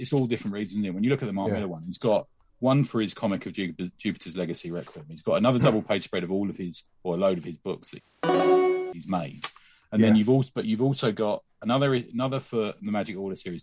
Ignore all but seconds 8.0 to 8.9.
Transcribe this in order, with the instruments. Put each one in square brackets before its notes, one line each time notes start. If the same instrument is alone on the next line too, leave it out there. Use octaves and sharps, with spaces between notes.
[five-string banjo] E3
F#4
C#4
F#4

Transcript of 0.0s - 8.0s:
It's all different reasons. When you look at the Mark Yeah. Millar one, he's got one for his comic of Jupiter's Legacy Requiem. He's got Hmm. another double page spread of all of his or a load of his books that